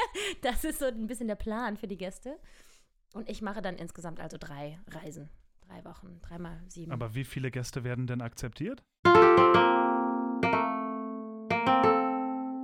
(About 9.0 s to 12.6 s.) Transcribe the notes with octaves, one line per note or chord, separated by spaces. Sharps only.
F4
A4
G4
C4
A#3
A#3
A3
A#3
C4
A4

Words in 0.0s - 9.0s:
Das ist so ein bisschen der Plan für die Gäste. Und ich mache dann insgesamt also drei Reisen. Drei Wochen, dreimal sieben. Aber wie viele Gäste werden denn akzeptiert?